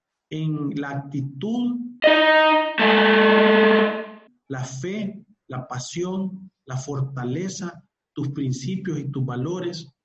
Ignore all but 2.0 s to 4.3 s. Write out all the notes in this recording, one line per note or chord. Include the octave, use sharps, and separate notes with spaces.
D#4 D#5
G#3 A3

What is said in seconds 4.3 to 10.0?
la fe, la pasión, la fortaleza, tus principios y tus valores,